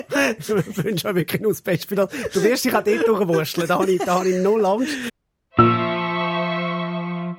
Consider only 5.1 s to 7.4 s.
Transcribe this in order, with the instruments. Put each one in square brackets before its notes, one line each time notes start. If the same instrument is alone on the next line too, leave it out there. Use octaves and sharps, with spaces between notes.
[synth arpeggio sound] A#2 [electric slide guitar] F3 [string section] C5 E5 C#6 [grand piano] E6